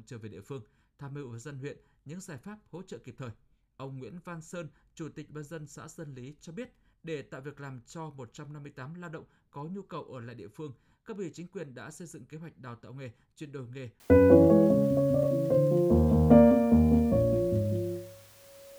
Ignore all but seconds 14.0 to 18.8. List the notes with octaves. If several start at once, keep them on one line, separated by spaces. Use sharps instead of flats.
F#2 B4
E3 C#5
G#3 C#5
C#3 C#5
C#3
C#5
C#3 D5
C#5
E3
D3 C5
F3
D#2
D#2
A#3 D5
A#3
D#2
A#3
A#1 C#5
F3
G#2
F3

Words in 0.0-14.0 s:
trở về địa phương, tham mưu với dân huyện những giải pháp hỗ trợ kịp thời. Ông Nguyễn Văn Sơn, Chủ tịch Ban dân xã Dân Lý cho biết, để tạo việc làm cho 158 lao động có nhu cầu ở lại địa phương, các ủy chính quyền đã xây dựng kế hoạch đào tạo nghề, chuyển đổi nghề,